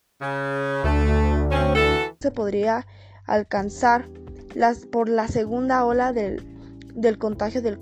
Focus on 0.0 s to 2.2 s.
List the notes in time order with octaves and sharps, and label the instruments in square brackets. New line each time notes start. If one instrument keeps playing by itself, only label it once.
[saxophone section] C#3
[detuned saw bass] D2 [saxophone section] A3
[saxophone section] C4 C#4
E3 F#4 A4